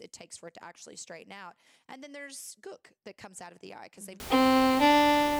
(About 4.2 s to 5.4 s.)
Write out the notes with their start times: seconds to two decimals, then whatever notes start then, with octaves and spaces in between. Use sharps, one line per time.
4.30 C4
4.80 D4